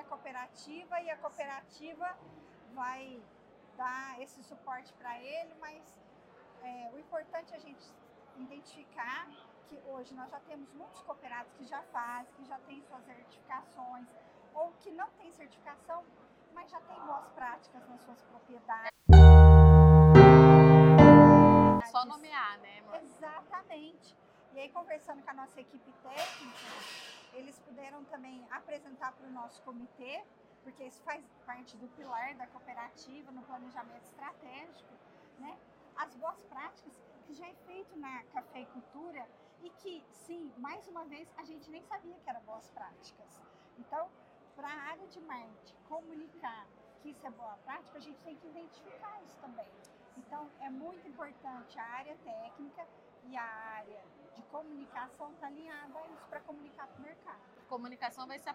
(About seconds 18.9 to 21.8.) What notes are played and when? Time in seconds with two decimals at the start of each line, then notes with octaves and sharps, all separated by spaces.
19.09 D#2 D#3 F#5
20.15 C3 G4
20.98 E1 D4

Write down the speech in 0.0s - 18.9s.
cooperativa e a cooperativa vai dar esse suporte para ele, mas é, o importante é a gente identificar que hoje nós já temos muitos cooperados que já fazem, que já têm suas certificações, ou que não tem certificação, mas já tem boas práticas nas suas propriedades.